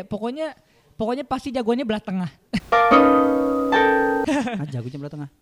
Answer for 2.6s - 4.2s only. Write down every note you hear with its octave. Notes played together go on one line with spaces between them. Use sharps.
A#4 F5 A5 D6
C#4 D#4 B4 C#5 D#5
A4 A#4 G5 A5